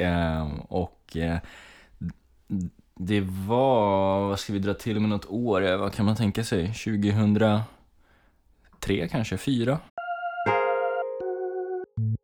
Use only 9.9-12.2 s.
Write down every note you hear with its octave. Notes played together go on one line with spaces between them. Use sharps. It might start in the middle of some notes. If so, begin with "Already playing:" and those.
F5
G#4 A#4 C5
F#4
A2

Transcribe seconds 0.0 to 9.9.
Ehm, och eh, det var, vad ska vi dra till med något år? Eh, Vad kan man tänka sig? 2003 kanske? Fyra?